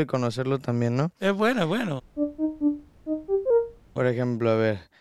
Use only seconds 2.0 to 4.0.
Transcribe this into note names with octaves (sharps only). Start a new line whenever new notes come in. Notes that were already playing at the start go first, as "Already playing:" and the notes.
D4
D#4
D4
D#4
G4
C5
A#4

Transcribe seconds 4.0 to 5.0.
Por ejemplo, a ver,